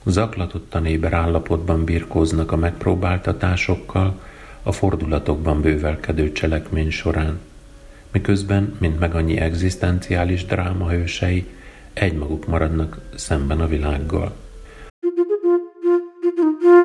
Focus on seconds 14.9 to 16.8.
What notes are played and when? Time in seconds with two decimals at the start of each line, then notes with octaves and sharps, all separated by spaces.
15.03 F4
15.17 F4
15.29 G#4
15.43 F4
15.83 F4
16.23 F4
16.37 F4
16.42 D#4
16.62 F4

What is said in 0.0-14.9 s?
zaklatottan éber állapotban birkóznak a megpróbáltatásokkal, a fordulatokban bővelkedő cselekmény során, miközben, mint meg annyi egzisztenciális dráma hősei, egymaguk maradnak szemben a világgal.